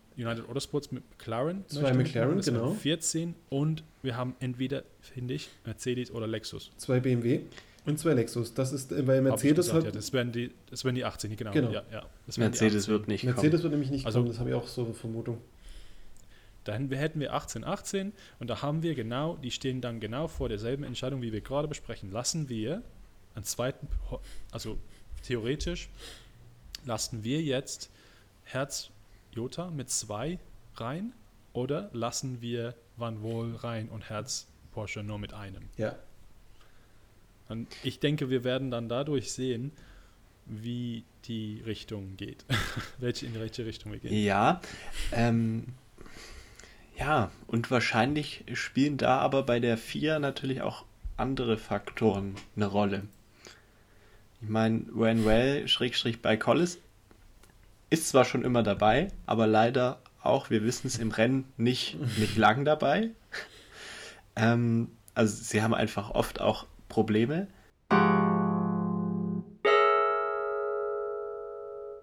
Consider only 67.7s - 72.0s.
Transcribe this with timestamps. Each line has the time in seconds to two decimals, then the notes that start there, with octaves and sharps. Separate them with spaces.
67.90 G#2 F3 G4 F#5 C#6 D6
69.65 G#4 A#4 C#5 E5 E6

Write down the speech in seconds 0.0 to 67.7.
United Autosports mit McLaren. Zwei McLaren, genau. 14 und wir haben entweder, finde ich, Mercedes oder Lexus. Zwei BMW und zwei Lexus. Das ist, weil Mercedes gesagt, hat. Ja, das wären die, das wären die 18, genau. genau. Ja, ja, Mercedes wird nicht Mercedes kommen. wird nämlich nicht also, kommen, das habe ich auch so eine Vermutung. Dann hätten wir 18, 18 und da haben wir genau, die stehen dann genau vor derselben Entscheidung, wie wir gerade besprechen. Lassen wir einen zweiten, also theoretisch lassen wir jetzt Herz Jota mit zwei rein oder lassen wir Van Wohl rein und Herz Porsche nur mit einem? Ja. Und ich denke, wir werden dann dadurch sehen, wie die Richtung geht. welche, in welche Richtung wir gehen. Ja, ähm, ja, und wahrscheinlich spielen da aber bei der 4 natürlich auch andere Faktoren eine Rolle. Ich meine, Wanwell, Schrägstrich bei Collis, ist zwar schon immer dabei, aber leider auch, wir wissen es im Rennen, nicht, nicht lang dabei. ähm, also sie haben einfach oft auch Probleme,